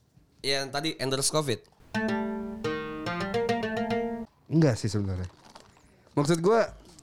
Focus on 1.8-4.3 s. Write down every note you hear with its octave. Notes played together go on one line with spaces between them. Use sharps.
A3
G3
D#3
F3
G3
A#3
A#3
A3
A#3
A#3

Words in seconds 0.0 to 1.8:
yang tadi endorse COVID.